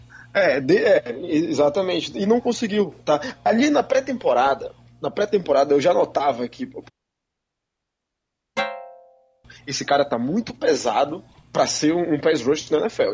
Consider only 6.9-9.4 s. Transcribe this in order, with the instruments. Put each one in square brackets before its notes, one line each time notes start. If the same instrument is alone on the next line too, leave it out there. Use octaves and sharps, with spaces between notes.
[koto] C5 C#5 E5 F5 G5 A#5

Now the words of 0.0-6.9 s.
É, de, é, exatamente. E não conseguiu, tá? Ali na pré-temporada, na pré-temporada eu já notava que